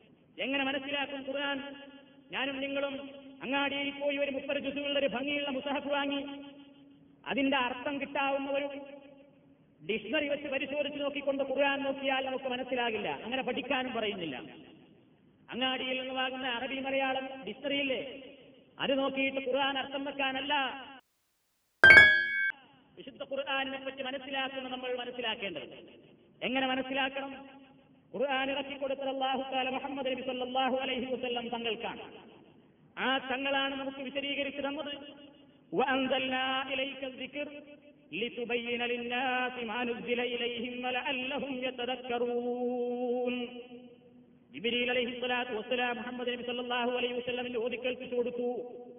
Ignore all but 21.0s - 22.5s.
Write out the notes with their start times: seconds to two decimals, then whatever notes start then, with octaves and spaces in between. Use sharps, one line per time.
21.84 G6
21.90 C#7
21.97 G#6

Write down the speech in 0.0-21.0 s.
എങ്ങനെ മനസ്സിലാക്കും ഖുർആൻ? ഞാനും നിങ്ങളും അങ്ങാടിയിൽ പോയി ഒരു മുപ്പത് ജുസുകളുടെ ഒരു ഭംഗിയുള്ള മുസഹഫ് വാങ്ങി. അതിന്റെ അർത്ഥം കിട്ടാവുന്ന ഒരു ഡിക്ഷണറി വെച്ച് പരിശോധിച്ച് നോക്കിക്കൊണ്ട് ഖുർആൻ നോക്കിയാൽ നമുക്ക് മനസ്സിലാകില്ല. അങ്ങനെ പഠിക്കാനും പറയുന്നില്ല. അങ്ങാടിയിൽ നിന്ന് വാങ്ങുന്ന അറബി മലയാളം ഡിക്ഷണറിയില്ലേ അത് നോക്കിയിട്ട് ഖുർആൻ അർത്ഥം വെക്കാനല്ല